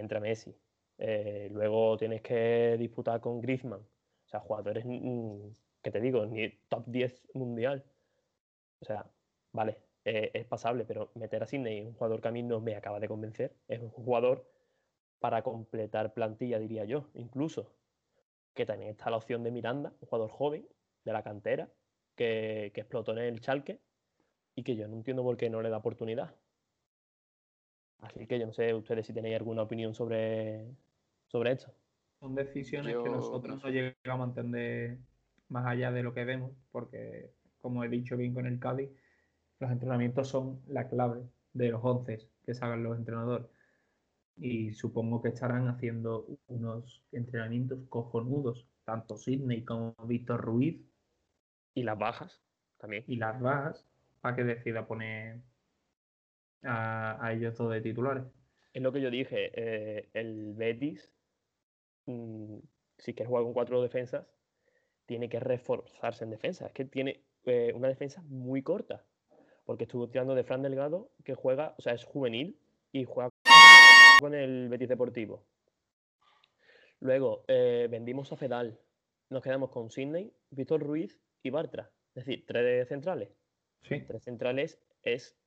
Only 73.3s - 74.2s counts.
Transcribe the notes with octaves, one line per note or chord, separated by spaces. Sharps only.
A#5 C#6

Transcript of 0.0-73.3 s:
entra Messi. Eh, luego tienes que disputar con Griezmann. O sea, jugadores mm, que te digo, ni top 10 mundial. O sea, vale, eh, es pasable, pero meter a Sidney, un jugador que a mí no me acaba de convencer, es un jugador para completar plantilla, diría yo, incluso. Que también está la opción de Miranda, un jugador joven, de la cantera, que, que explotó en el Chalque y que yo no entiendo por qué no le da oportunidad. Así que yo no sé ustedes si tenéis alguna opinión sobre, sobre esto. Son decisiones Yo que no nosotros no, llegamos a entender más allá de lo que vemos, porque, como he dicho bien con el Cádiz, los entrenamientos son la clave de los once que salgan los entrenadores. Y supongo que estarán haciendo unos entrenamientos cojonudos, tanto Sidney como Víctor Ruiz Y las bajas también. y las bajas, para que decida poner a, a ellos dos de titulares. Es lo que yo dije, eh, el Betis, mm, si quiere jugar con cuatro defensas, tiene que reforzarse en defensa. Es que tiene eh, una defensa muy corta. Porque estuvo tirando de Fran Delgado, que juega, o sea, es juvenil y juega